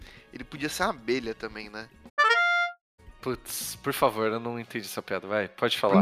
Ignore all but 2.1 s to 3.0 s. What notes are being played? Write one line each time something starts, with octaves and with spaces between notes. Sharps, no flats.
D5
A4
A#4
F5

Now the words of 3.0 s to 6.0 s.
Putz, por favor, eu não entendi essa piada. Vai, pode falar.